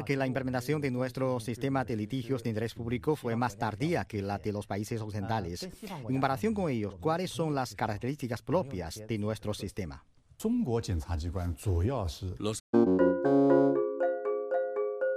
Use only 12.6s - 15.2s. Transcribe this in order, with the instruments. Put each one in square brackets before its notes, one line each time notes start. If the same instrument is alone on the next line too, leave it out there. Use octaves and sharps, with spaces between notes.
[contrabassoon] A#2 [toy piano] C#4
[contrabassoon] F#2
[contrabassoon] F#2 [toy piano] F4 C5
[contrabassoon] C#3 [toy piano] C#4
[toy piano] F4 C5
G#4
C5 F5
G#4
C5 F5
G#4
C5